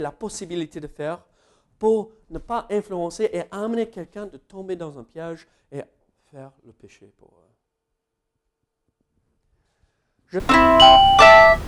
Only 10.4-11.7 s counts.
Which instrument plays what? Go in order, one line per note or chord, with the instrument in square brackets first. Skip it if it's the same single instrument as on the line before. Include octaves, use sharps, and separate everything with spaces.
[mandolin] C4 D#4 E4
[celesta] G5 F#7
[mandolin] E5 A5 D6